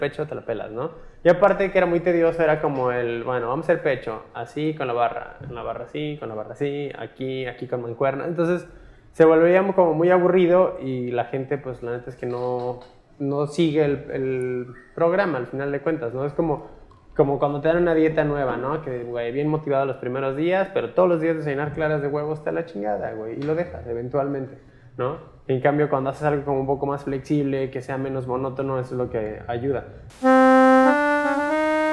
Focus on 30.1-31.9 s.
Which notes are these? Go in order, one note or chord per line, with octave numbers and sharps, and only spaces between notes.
C4
D4
C#4
D4
D#4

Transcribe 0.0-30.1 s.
pecho te la pelas, ¿no? Y aparte que era muy tedioso, era como el, bueno, vamos a hacer pecho, así con la barra, en la barra así, con la barra así, aquí, aquí con mancuerna. Entonces se volvía como muy aburrido y la gente, pues la neta es que no no sigue el, programa al final de cuentas, ¿no? Es como, como cuando te dan una dieta nueva, ¿no? Que, güey, bien motivado los primeros días, pero todos los días desayunar claras de huevo está la chingada, güey, y lo dejas eventualmente, ¿no? En cambio, cuando haces algo como un poco más flexible, que sea menos monótono, eso es lo que ayuda.